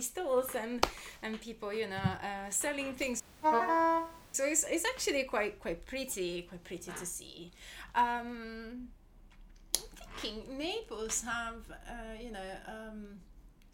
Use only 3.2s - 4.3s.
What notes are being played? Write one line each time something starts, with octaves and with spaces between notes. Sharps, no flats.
D#4
A#3
F#4
E4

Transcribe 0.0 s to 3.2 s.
be stalls and and people you know uh, selling things.